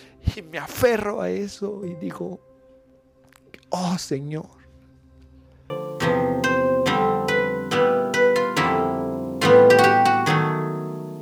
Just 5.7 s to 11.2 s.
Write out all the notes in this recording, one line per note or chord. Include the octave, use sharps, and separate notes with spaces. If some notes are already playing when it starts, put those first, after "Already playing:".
Already playing: D3 F3 D5
E2 C3 F3
C5
F2 D3 G3 C4
B4
A#2 G3 B3 E4
B4
F4
F2 D3 G3 A#3 E4
A2 E3 G3 B3 F4
G4
F#4
G4
F#4
D#3 F#3 A3 G#4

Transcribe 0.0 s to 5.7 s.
y me aferro a eso y digo, oh Señor,